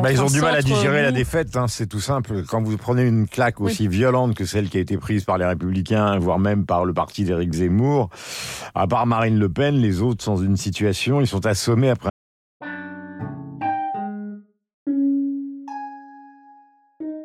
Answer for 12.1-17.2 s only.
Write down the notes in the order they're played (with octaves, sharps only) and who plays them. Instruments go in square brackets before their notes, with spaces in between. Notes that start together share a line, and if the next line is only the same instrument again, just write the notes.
[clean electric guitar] F#2 D4
[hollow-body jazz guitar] F2 A2 C#3
[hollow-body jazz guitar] D#4 [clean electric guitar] G5
[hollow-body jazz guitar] G#3
[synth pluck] C#4
G#5
D#4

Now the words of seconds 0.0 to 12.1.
bah, ils ont du mal à digérer la défaite, hein, c'est tout simple. Quand vous prenez une claque aussi violente que celle qui a été prise par les Républicains, voire même par le parti d'Éric Zemmour, à part Marine Le Pen, les autres sont dans une situation, ils sont assommés après